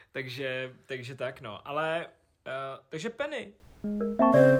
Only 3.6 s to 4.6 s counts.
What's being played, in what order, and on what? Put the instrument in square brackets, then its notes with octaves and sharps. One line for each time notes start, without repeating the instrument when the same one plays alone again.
[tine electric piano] G#3
[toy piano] A#4
[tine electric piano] A#3 C4 A5 [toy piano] E5 C#6
[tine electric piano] C#3 C4 [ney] C5 [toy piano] D5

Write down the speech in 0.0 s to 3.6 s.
Takže, takže tak no, ale Uh, takže Penny.